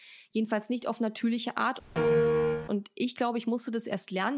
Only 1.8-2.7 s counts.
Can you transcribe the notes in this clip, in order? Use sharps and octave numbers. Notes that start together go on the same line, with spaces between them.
D#2 A#3 A#4